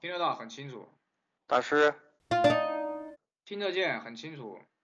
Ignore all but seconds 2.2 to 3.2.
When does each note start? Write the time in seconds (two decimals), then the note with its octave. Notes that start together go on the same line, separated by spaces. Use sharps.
2.31 F4
2.44 D4
2.50 D#4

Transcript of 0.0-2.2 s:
听得到，很清楚。大师，